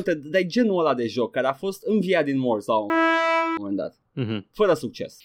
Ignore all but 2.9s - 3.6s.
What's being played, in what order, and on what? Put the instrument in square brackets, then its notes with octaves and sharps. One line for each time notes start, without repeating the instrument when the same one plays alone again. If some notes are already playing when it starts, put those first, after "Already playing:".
Already playing: [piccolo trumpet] E4